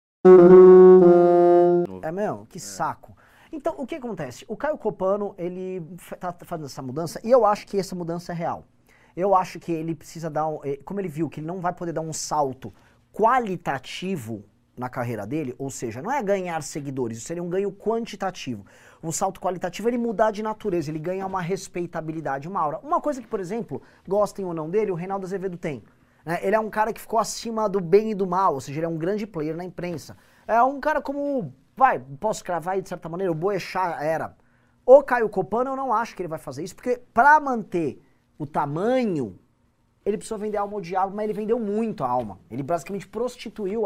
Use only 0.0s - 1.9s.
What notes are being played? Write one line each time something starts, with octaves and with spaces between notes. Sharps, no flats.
F#3
F3
F#3
F3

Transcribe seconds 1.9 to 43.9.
novo. É mesmo? Que saco. Então, o que acontece? O Caio Copano, ele tá fazendo essa mudança e eu acho que essa mudança é real. Eu acho que ele precisa dar um. eh, Como ele viu que ele não vai poder dar um salto qualitativo na carreira dele, ou seja, não é ganhar seguidores, isso seria um ganho quantitativo. Um salto qualitativo ele mudar de natureza, ele ganha uma respeitabilidade, uma aura. Uma coisa que, por exemplo, gostem ou não dele, o Reinaldo Azevedo tem. né? Ele é um cara que ficou acima do bem e do mal, ou seja, ele é um grande player na imprensa. É um cara como, vai, posso cravar aí de certa maneira, o Boechat era. O Caio Copano, eu não acho que ele vai fazer isso, porque para manter o tamanho, ele precisou vender a alma ao diabo, mas ele vendeu muito a alma. Ele basicamente prostituiu